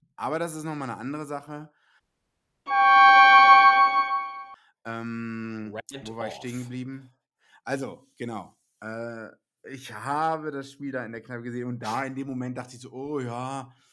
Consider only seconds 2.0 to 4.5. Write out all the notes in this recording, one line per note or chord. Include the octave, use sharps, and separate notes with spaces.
G5 C#6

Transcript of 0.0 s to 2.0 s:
Aber das ist nochmal eine andere Sache.